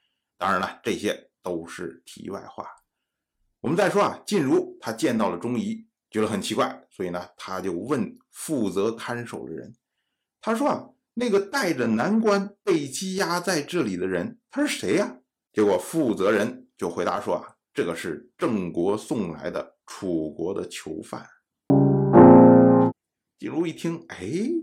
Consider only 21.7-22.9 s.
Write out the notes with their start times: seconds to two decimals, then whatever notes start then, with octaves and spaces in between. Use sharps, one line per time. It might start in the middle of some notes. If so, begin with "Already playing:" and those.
Already playing: C#2 C#3 G3
22.13 A#2 F3 G#3 C4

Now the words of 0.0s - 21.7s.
当然了，这些都是题外话。我们再说啊，晋如他见到了钟仪，觉得很奇怪，所以呢，他就问负责看守的人，他说啊，那个带着南关被羁押在这里的人，他是谁呀？结果负责人就回答说啊，这个是郑国送来的楚国的囚犯。